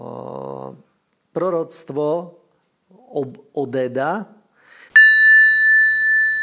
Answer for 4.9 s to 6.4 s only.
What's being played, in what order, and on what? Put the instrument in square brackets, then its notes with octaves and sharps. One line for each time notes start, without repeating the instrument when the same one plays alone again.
[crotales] A6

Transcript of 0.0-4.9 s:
proroctvo Odeda